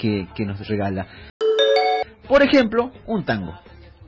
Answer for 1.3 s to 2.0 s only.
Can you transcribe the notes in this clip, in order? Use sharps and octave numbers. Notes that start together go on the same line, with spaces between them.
A4
C#5
F#5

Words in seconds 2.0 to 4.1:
Por ejemplo, un tango.